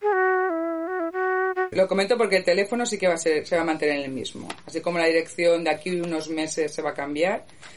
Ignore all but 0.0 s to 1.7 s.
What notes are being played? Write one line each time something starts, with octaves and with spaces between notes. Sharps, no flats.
G#4
F#4
E4
F#4
E4
F#4
F#4